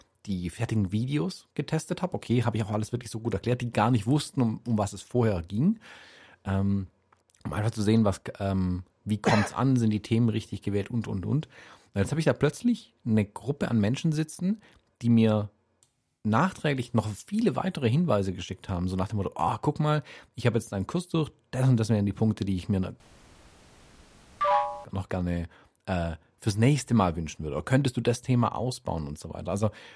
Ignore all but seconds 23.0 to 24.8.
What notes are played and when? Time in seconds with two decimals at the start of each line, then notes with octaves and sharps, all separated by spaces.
24.41 D6
24.44 D5
24.47 B5
24.51 G#5
24.54 C#6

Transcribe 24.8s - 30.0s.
noch gerne äh, fürs nächste Mal wünschen würde. Oder könntest du das Thema ausbauen und so weiter. Also